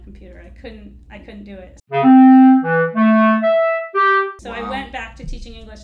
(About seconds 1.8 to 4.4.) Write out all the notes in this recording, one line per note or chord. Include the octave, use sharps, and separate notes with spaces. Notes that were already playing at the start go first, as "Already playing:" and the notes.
C#3
C4
E3
A3
E5
G4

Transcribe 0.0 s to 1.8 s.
computer. I couldn't I couldn't do it.